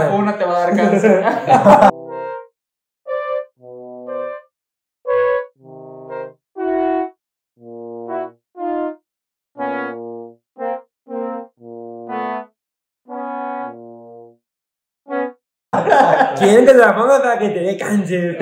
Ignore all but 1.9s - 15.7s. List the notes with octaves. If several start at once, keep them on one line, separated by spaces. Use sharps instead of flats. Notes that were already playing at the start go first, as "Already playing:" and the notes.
Already playing: C3 E3
A#4 C5
C5 D5
B2
C5 D5
B4 C#5
C3 D#3
A#4 C5
E4 F#4
A#2
E4 F#4
D#4 F4
A#2 B3 C#4
A#3 C4
A#3 C4
A#2
A3 B3
B3 C#4
A#2
B3 C#4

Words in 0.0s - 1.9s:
vacuna te va a dar cáncer.